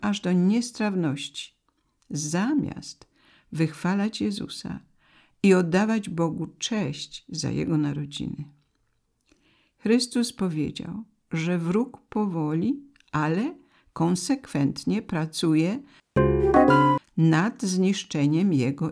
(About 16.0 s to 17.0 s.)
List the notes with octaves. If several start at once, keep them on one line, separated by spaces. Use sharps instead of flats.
C#2 F4 F#4 G#4 C5
G4
C4 D4 F#4 D#5
C#3 C5 B5 C6 F6